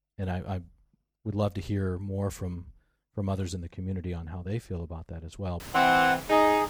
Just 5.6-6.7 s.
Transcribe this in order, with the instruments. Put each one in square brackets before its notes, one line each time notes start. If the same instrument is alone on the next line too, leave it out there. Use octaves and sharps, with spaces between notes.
[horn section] E3 C4 [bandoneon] F#5
[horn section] D#4 [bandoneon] G#4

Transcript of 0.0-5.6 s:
and I, I, would love to hear more from from others in the community on how they feel about that as well.